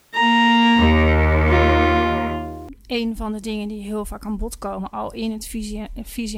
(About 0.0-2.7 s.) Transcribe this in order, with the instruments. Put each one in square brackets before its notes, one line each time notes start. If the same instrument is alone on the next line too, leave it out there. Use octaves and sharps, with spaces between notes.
[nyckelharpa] A#3 A#5
[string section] D#2
[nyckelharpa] F4